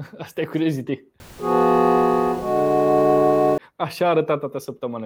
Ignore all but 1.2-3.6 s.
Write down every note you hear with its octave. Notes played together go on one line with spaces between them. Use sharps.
F3 B3 F#4 G#4
D3 G#3 F#4